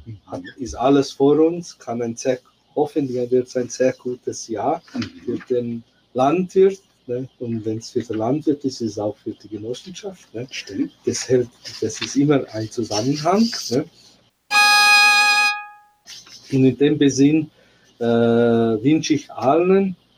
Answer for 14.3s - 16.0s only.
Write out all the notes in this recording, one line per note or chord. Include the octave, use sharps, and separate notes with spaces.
G#5 D#6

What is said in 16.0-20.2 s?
Und in dem Besinn äh, wünsche ich allen